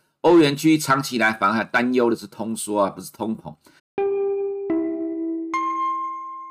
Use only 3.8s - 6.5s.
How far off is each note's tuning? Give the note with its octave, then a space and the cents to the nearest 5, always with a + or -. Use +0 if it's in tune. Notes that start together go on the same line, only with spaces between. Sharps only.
G4 +20
E4 -10
C6 +20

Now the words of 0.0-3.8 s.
欧元区长期来反而还担忧的是通缩啊，不是通膨。